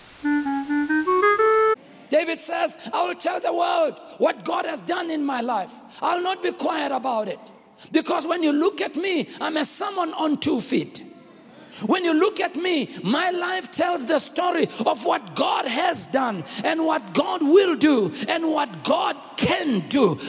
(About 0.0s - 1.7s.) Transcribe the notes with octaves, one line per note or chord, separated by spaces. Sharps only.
D4
C#4
D4
D#4
F#4
G#4
A4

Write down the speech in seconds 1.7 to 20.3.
David says, I will tell the world what God has done in my life. I'll not be quiet about it. Because when you look at me, I'm a someone on two feet. When you look at me, my life tells the story of what God has done and what God will do and what God can do.